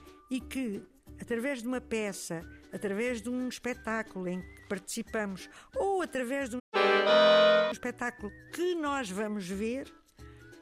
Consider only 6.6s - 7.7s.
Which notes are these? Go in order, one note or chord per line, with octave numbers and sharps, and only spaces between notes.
G3 G#3 B3 D4 G4 A4
F2 A3 A#4 B4 D#5